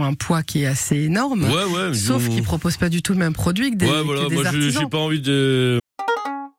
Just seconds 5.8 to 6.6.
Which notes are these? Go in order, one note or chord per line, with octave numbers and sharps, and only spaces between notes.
G4
A#4
G#4
C#4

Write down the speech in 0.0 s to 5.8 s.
un poids qui est assez énorme. Ouais, ouais. Sauf qu'ils proposent pas du tout le même produit que des, ouais, voilà. que des Moi, artisans. j'ai pas envie de.